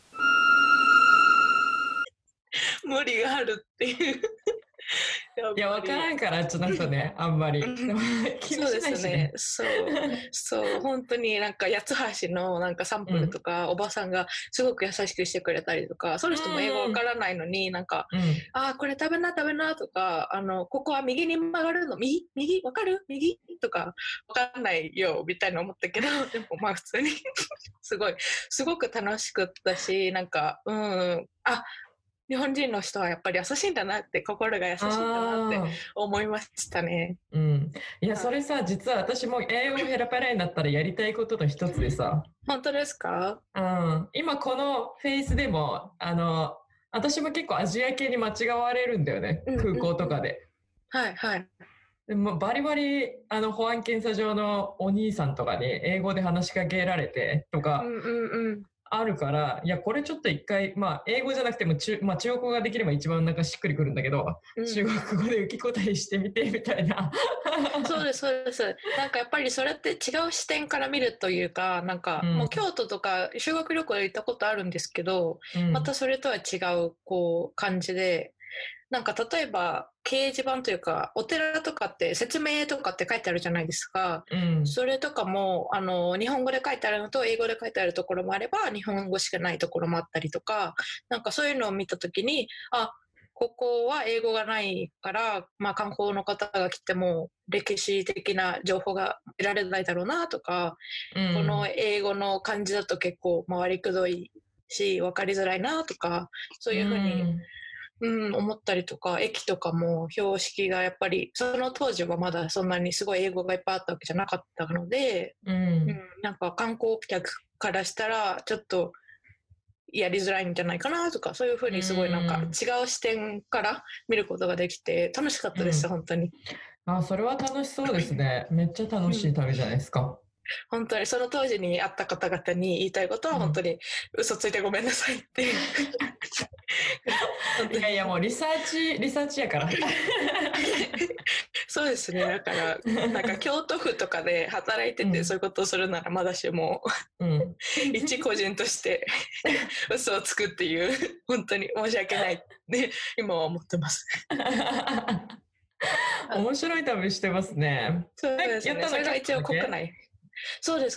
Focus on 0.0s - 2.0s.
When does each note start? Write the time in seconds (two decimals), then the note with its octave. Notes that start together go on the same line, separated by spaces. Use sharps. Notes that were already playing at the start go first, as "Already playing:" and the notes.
0.18 E6 F6